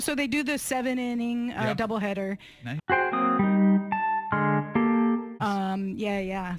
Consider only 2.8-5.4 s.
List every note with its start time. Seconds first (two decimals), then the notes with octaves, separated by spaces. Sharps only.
2.90 F#4 G#4 C5 G5
3.12 F#3 A#3 C4 D#6
3.39 G3 D#4
3.92 A5
4.32 D3 G#3 C6 F6
4.75 A#3 G4 A4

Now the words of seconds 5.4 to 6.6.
Um, yeah, yeah.